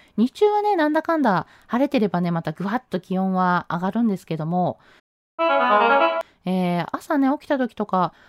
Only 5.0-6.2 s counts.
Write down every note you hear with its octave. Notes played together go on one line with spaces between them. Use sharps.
E4
C#4
B3
G#3
A#3
C#4
E4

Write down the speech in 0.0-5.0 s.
日中はね、なんだかんだ晴れてればね、またぐわっと気温は上がるんですけども、